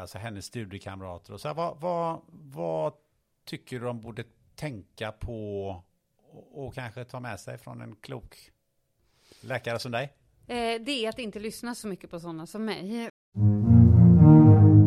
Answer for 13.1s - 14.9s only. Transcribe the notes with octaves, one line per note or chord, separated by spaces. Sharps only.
G#2
F2 A#2
F2 A#2
A#2 D#3
G#2